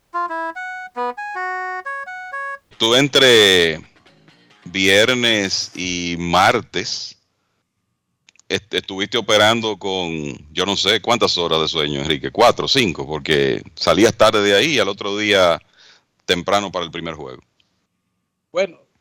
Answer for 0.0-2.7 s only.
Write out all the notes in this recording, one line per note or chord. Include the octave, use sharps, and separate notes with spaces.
F4
E4
F#5
B3
G#5
F#4
C#5
F#5
C#5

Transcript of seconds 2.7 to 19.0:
tú entre viernes y martes est- estuviste operando con yo no sé cuántas horas de sueño, Enrique, cuatro cinco, porque salías tarde de ahí y al otro día temprano para el primer juego. Bueno,